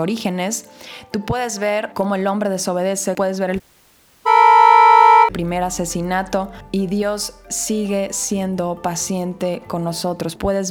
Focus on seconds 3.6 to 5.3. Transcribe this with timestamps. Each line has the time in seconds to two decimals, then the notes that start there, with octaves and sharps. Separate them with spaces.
4.26 A4 A#4 B5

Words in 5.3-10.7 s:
primer asesinato y Dios sigue siendo paciente con nosotros. Puedes